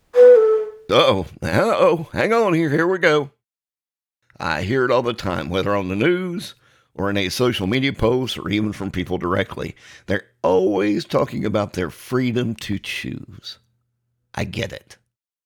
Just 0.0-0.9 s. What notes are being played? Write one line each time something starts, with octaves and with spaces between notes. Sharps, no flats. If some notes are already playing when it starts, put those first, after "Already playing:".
B4
A4